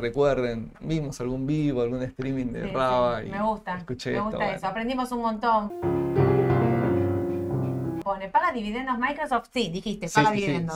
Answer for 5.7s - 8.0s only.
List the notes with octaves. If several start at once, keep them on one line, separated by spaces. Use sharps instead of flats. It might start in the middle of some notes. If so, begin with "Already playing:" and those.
Already playing: F4
C#2 C#3 F3
C2 C3 F3 G4
G#4
G4
C2 A#2 F3 F4
A#3
C4
G2 F3 C#4
G2 F3
C2 C3 F3
E3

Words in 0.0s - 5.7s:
Recuerden, vimos algún vivo, algún streaming de Sí, sí, Raba. y me gusta, Escuché me esto, gusta bueno. eso. Aprendimos un montón.